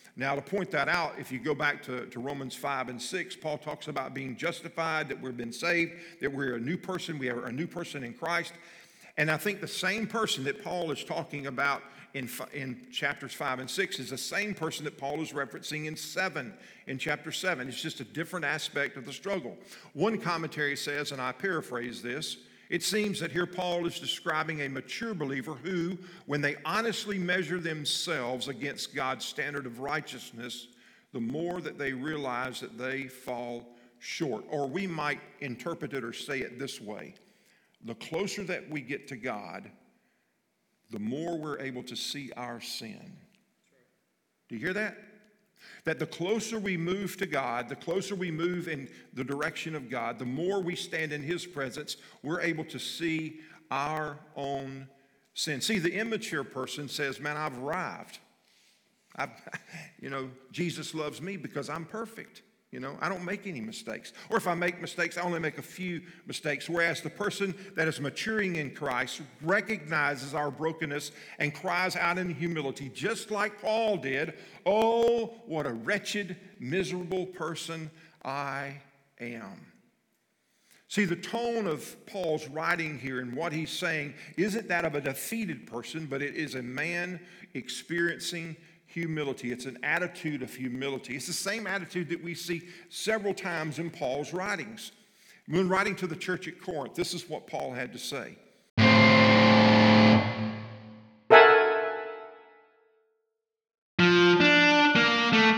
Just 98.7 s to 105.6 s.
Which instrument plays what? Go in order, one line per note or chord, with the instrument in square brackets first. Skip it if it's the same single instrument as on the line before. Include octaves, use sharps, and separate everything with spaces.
[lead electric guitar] A2 C4
[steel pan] A4 A#4 E5 F#5 G#5 A5
[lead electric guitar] F3
D4
A#3
A3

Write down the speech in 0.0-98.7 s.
Now, to point that out, if you go back to, to Romans 5 and 6, Paul talks about being justified, that we've been saved, that we're a new person, we are a new person in Christ. And I think the same person that Paul is talking about in, in chapters 5 and 6 is the same person that Paul is referencing in 7, in chapter 7. It's just a different aspect of the struggle. One commentary says, and I paraphrase this, it seems that here Paul is describing a mature believer who, when they honestly measure themselves against God's standard of righteousness, the more that they realize that they fall short. Or we might interpret it or say it this way the closer that we get to God, the more we're able to see our sin. Do you hear that? That the closer we move to God, the closer we move in the direction of God, the more we stand in His presence, we're able to see our own sin. See, the immature person says, Man, I've arrived. I've, you know, Jesus loves me because I'm perfect. You know, I don't make any mistakes. Or if I make mistakes, I only make a few mistakes. Whereas the person that is maturing in Christ recognizes our brokenness and cries out in humility, just like Paul did Oh, what a wretched, miserable person I am. See, the tone of Paul's writing here and what he's saying isn't that of a defeated person, but it is a man experiencing humility. It's an attitude of humility. It's the same attitude that we see several times in Paul's writings. When writing to the church at Corinth, this is what Paul had to say